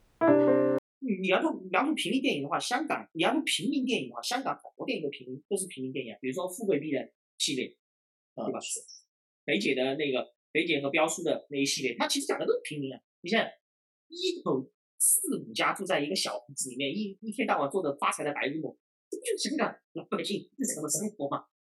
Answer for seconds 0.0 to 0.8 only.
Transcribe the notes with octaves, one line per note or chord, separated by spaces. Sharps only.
E4
C3 D4
C4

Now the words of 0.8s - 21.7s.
你要说描述平民电影的话，香港你要说平民电影的话，香港很多电影都平民都是平民电影，比如说《富贵逼人》系列，对吧？北姐的那个北姐和彪叔的那一系列，它其实讲的都是平民啊。你像一口四五家住在一个小屋子里面，一一天到晚做着发财的白日梦，这不就是香港老百姓日常的生活吗？